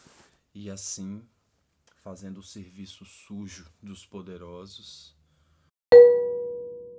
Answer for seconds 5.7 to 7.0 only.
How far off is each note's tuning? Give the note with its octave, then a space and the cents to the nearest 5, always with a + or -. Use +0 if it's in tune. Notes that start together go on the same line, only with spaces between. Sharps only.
B4 -35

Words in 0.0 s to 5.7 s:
e assim fazendo o serviço sujo dos poderosos